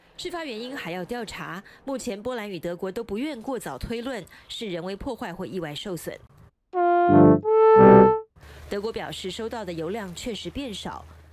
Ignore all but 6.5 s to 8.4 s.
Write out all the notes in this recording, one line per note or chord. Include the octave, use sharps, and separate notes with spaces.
F4
G2 D3 F3 A3
A4
C2 B2 G3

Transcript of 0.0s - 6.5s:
事发原因还要调查，目前波兰与德国都不愿过早推论是人为破坏或意外受损。